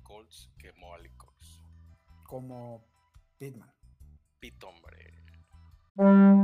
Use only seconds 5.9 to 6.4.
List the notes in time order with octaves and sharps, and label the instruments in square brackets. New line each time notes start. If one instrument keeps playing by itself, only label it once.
[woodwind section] G3